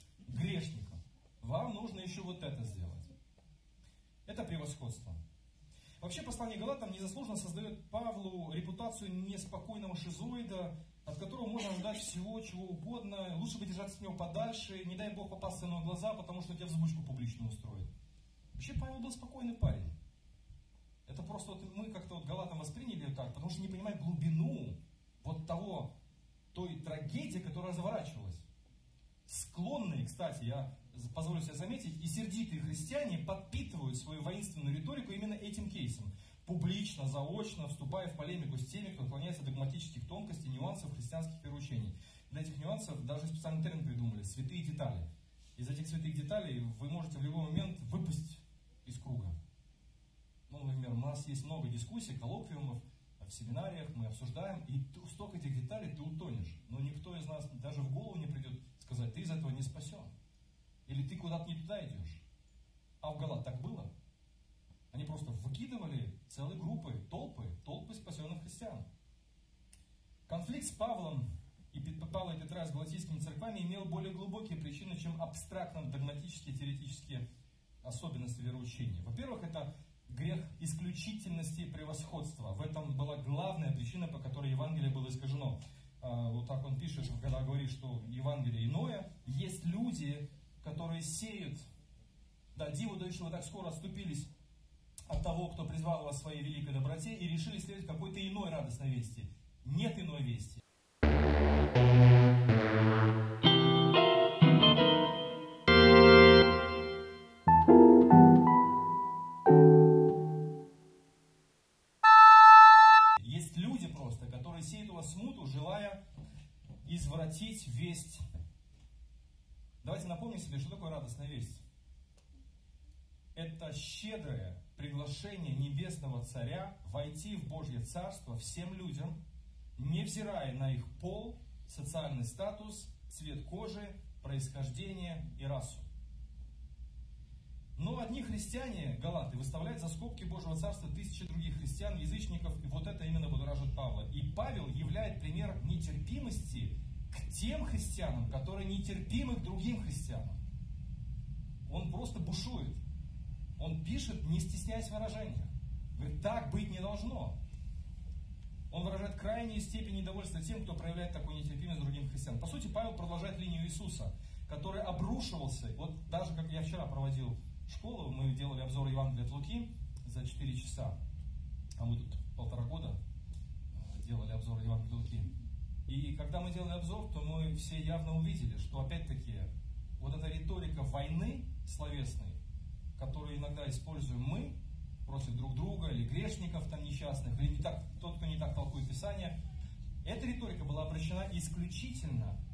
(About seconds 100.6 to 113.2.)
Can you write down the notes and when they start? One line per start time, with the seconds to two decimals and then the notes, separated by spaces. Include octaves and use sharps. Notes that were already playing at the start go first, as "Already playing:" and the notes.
101.03 D2
101.75 B2
102.49 A2
103.44 C3 E3 G4
103.94 F4 F#4 A#4 D5 E5 F5
104.42 D#3 E3 F#3 B3 C4 D#4
104.59 D#2 D3 A#3 A4 D#5 C6
104.77 D#4 A#4 B4 E5
105.68 E2 A#3 G4 C5 F5 C6
107.47 E2 A5
107.68 B3 E4 F4 G4 G#4 A#4
108.10 G2 E3 B3 G4 F#5 A5
108.47 B5
109.46 D#3 C#4 F#4 A4 G5
112.04 A5 E6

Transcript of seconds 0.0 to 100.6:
грешникам, вам нужно еще вот это сделать. Это превосходство. Вообще послание Галатам незаслуженно создает Павлу репутацию неспокойного шизоида, от которого можно ожидать всего, чего угодно. Лучше бы держаться от него подальше, не дай Бог попасться на глаза, потому что тебя взбучку публично устроит. Вообще Павел был спокойный парень. Это просто вот мы как-то вот Галатам восприняли так, потому что не понимаем глубину вот того, той трагедии, которая разворачивалась. Склонные, кстати, я позволю себе заметить, и сердитые христиане подпитывают свою воинственную риторику именно этим кейсом. Публично, заочно, вступая в полемику с теми, кто отклоняется от догматических тонкостей, нюансов христианских вероучений. Для этих нюансов даже специальный термин придумали– святые детали. Из этих святых деталей вы можете в любой момент выпасть из круга. Ну, например, у нас есть много дискуссий, коллоквиумов, в семинариях мы обсуждаем, и столько этих деталей ты утонешь. Но никто из нас даже в голову не придет сказать, ты из этого не спасен. Или ты куда-то не туда идешь. А в Галат так было. Они просто выкидывали целые группы, толпы, толпы спасенных христиан. Конфликт с Павлом и Павла и Петра с галатийскими церквами имел более глубокие причины, чем абстрактно-догматические теоретические особенности вероучения. Во-первых, это грех исключительности и превосходства. В этом была главная причина, по которой Евангелие было искажено. А, вот так он пишет, когда говорит, что Евангелие иное. Есть люди, которые сеют, да, диву дают, что вы так скоро отступились от того, кто призвал вас в своей великой доброте и решили следовать какой-то иной радостной вести. Нет иной вести.